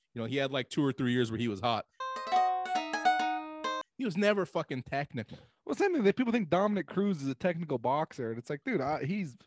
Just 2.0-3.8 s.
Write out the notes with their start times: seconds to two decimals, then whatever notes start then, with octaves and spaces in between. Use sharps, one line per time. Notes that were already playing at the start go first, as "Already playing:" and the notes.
Already playing: C5
2.16 D#5
2.27 E5
2.32 F#4 D#5
2.65 F#5
2.75 D#4 E5
2.93 G#5
3.05 F#5
3.19 D#4
3.64 C5